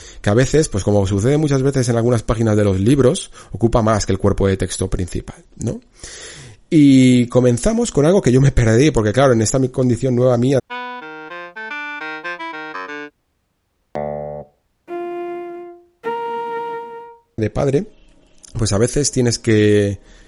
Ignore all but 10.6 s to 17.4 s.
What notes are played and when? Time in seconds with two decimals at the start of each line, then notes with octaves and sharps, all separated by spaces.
10.70 B3
11.01 D#3
11.30 F3
11.56 A3
11.70 D4
12.01 D#3
12.24 F3
12.39 E4
12.53 D#3
12.74 F#2
12.88 D3
13.95 D2
14.89 F4
16.04 A#4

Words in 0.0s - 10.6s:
que a veces, pues como sucede muchas veces en algunas páginas de los libros, ocupa más que el cuerpo de texto principal, ¿no? Y comenzamos con algo que yo me perdí, porque claro, en esta condición nueva mía